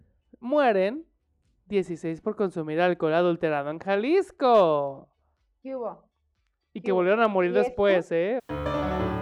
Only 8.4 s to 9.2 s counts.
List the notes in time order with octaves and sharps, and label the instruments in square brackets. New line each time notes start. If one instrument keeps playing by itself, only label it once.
[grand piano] D2
D2 D5
D4
F#3 F#4
D4
A2